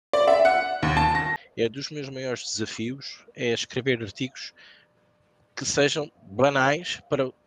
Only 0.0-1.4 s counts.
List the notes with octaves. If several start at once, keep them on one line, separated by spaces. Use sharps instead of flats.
D5
E5
F#5
D#2
A5
A#6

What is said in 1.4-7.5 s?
é dos meus maiores desafios é escrever artigos que sejam banais para